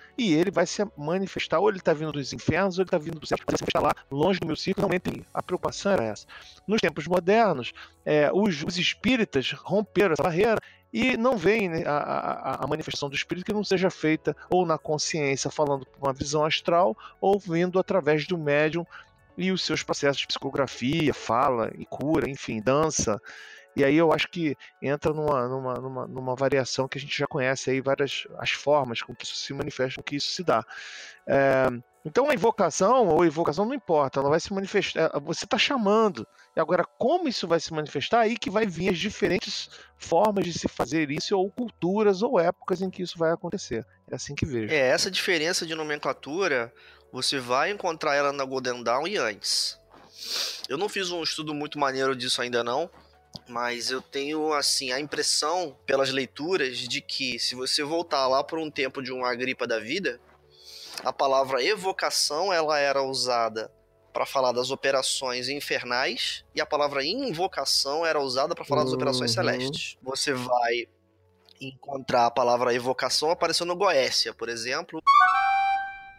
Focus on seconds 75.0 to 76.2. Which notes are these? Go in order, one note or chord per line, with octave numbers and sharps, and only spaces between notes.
C#6
D6
F#5
E6
G5